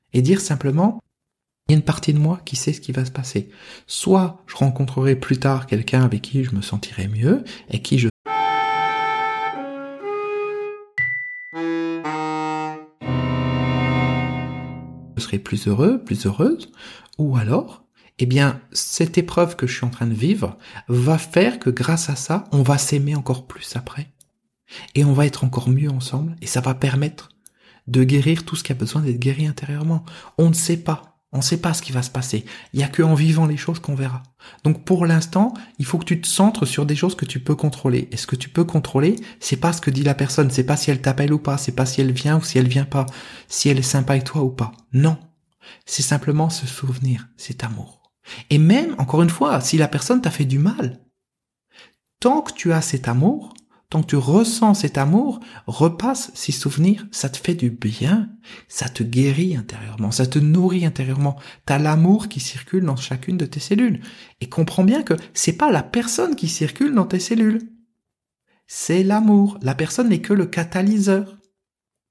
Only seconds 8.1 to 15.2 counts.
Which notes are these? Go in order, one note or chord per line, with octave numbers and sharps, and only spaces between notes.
A4 G5
C#4
G#4
B6
E3
D#3
E2 C3 D#4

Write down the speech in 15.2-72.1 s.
serai plus heureux, plus heureuse, ou alors, eh bien, cette épreuve que je suis en train de vivre va faire que grâce à ça, on va s'aimer encore plus après. Et on va être encore mieux ensemble et ça va permettre de guérir tout ce qui a besoin d'être guéri intérieurement. On ne sait pas. On ne sait pas ce qui va se passer. Il y a que en vivant les choses qu'on verra. Donc pour l'instant, il faut que tu te centres sur des choses que tu peux contrôler. Et ce que tu peux contrôler, c'est pas ce que dit la personne, c'est pas si elle t'appelle ou pas, c'est pas si elle vient ou si elle vient pas, si elle est sympa avec toi ou pas. Non. C'est simplement ce souvenir, cet amour. Et même, encore une fois, si la personne t'a fait du mal, tant que tu as cet amour, tant que tu ressens cet amour, repasse ces souvenirs, ça te fait du bien, ça te guérit intérieurement, ça te nourrit intérieurement. T'as l'amour qui circule dans chacune de tes cellules. Et comprends bien que c'est pas la personne qui circule dans tes cellules. C'est l'amour. La personne n'est que le catalyseur.